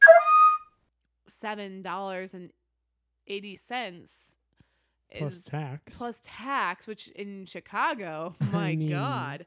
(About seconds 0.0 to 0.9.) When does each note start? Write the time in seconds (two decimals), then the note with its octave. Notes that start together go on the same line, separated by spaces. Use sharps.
0.02 G#6
0.07 E5
0.13 F5
0.18 D#6